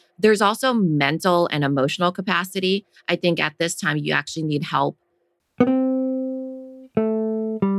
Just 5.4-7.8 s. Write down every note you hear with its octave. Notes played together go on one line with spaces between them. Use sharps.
B3
C4
A3
G3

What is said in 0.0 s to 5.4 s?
There's also mental and emotional capacity. I think at this time, you actually need help